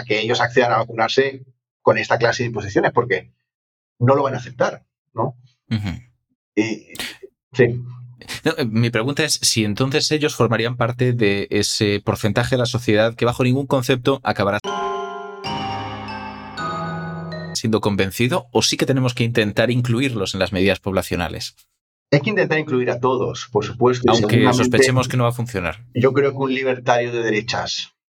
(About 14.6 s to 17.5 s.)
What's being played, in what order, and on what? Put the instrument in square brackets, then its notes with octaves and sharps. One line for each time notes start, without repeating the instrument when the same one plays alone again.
[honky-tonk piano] G3 [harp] G4 G#4 F5 [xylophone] B5 C6
[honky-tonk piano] G#1 C#2 G#2 [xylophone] G5 A#5 F#7
[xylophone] A5 G6
[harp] F#2 E3 F4 [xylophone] D#6 F#6
[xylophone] D#5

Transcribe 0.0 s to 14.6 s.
que ellos accedan a vacunarse con esta clase de imposiciones, porque no lo van a aceptar, ¿no? Y, sí. Eh, mi pregunta es si entonces ellos formarían parte de ese porcentaje de la sociedad que bajo ningún concepto acabará